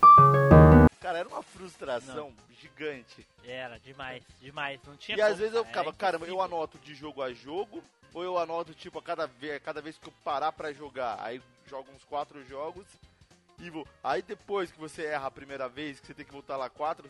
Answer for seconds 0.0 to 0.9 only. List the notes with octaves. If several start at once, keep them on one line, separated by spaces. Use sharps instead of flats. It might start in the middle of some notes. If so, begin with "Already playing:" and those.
D6
C#3
C#5
D#2
B3